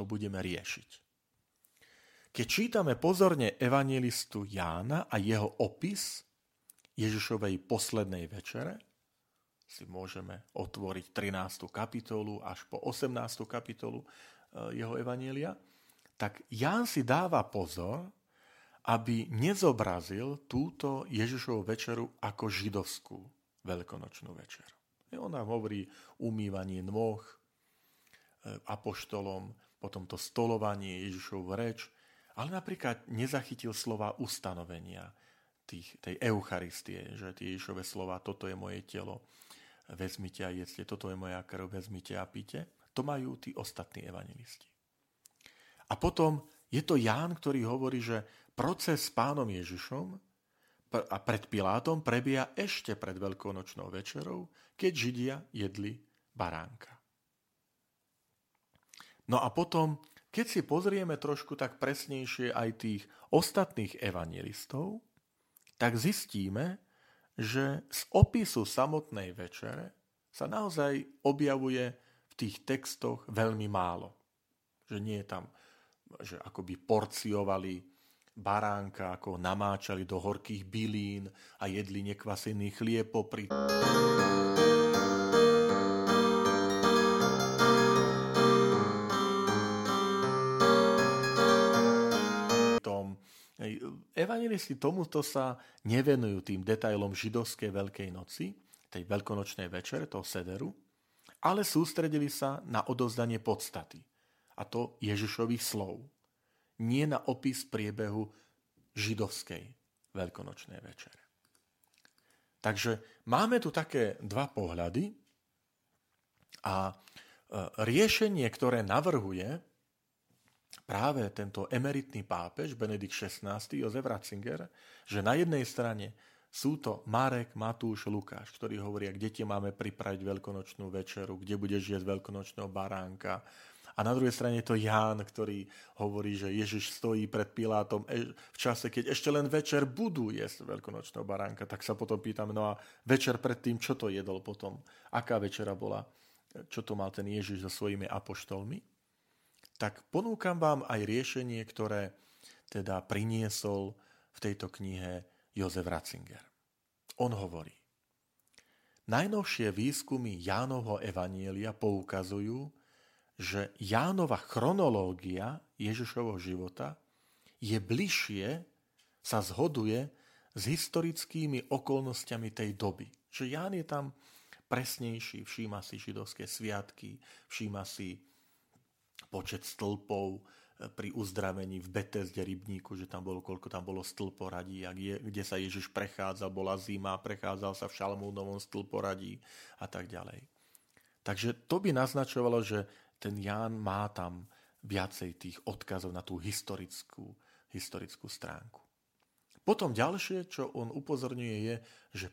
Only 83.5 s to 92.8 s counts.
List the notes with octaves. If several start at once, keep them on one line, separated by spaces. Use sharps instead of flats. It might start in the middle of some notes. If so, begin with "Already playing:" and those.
Already playing: C#2
G#4
C3 D#3 A#3 C5
A#4
G2 G#5
D#3 A#3 D#4 G5
G2 F5
D#3 A#3 D#4
G2
G3 A#3 D#4
G2 G5
A#5
G3 A#3 D#4
G#5
C2 F5
F5
C3 G3 A#3 D#4 F5
G#5
C2 A#5
C3 G3 A#3 D#4
G#2
G3 C4
G#2 G5
G3 C4
C3
G3 A#3 C#4
C3 G#5
G#5
G3 A#3 C#4
G5
A#2 F5
G#3 D#4 F5
A#2 D#5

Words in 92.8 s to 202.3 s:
tom. Evangelisti tomuto sa nevenujú tým detailom židovskej Veľkej noci, tej veľkonočnej večere, toho sederu, ale sústredili sa na odovzdanie podstaty, a to Ježišových slov nie na opis priebehu židovskej veľkonočnej večere. Takže máme tu také dva pohľady a e, riešenie, ktoré navrhuje práve tento emeritný pápež Benedikt XVI. Jozef Ratzinger, že na jednej strane sú to Marek, Matúš, Lukáš, ktorí hovoria, kde ti máme pripraviť veľkonočnú večeru, kde budeš jesť veľkonočného baránka, a na druhej strane je to Ján, ktorý hovorí, že Ježiš stojí pred Pilátom e, v čase, keď ešte len večer budú jesť veľkonočného baránka. Tak sa potom pýtame, no a večer predtým, čo to jedol potom? Aká večera bola? Čo to mal ten Ježiš so svojimi apoštolmi? Tak ponúkam vám aj riešenie, ktoré teda priniesol v tejto knihe Jozef Ratzinger. On hovorí, Najnovšie výskumy Jánovho evanielia poukazujú, že Jánova chronológia Ježišovho života je bližšie, sa zhoduje s historickými okolnostiami tej doby. Že Ján je tam presnejší, všíma si židovské sviatky, všíma si počet stĺpov e, pri uzdravení v Betesde rybníku, že tam bolo, koľko tam bolo stĺporadí, kde sa Ježiš prechádzal, bola zima, prechádzal sa v Šalmúnovom stĺporadí a tak ďalej. Takže to by naznačovalo, že ten Ján má tam viacej tých odkazov na tú historickú, historickú stránku. Potom ďalšie, čo on upozorňuje, je, že